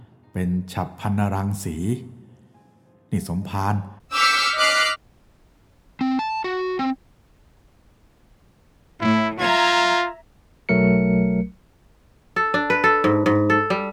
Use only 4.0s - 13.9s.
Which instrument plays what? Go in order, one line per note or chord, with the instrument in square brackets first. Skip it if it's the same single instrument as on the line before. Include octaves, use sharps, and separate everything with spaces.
[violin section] D6 E6 F6 G6 B6 C#7
D#5 D6 F6 F#6 B6 C7
[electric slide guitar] C4
A5
F#4
C4
[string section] A2 [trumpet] E4
[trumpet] F4 [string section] E5 A#5 G#6
[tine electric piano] B1 F#3 A3 A#4 C#7
[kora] A4
D4
B4
A4
G#2
G#2
A4
G3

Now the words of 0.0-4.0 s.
เป็นฉับพันรังสีนี่สมภาร